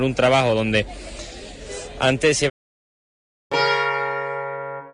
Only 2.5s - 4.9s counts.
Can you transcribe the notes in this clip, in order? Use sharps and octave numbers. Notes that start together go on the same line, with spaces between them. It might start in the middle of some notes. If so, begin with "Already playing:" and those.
C#3 A#4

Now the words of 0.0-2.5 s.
un trabajo donde antes, si es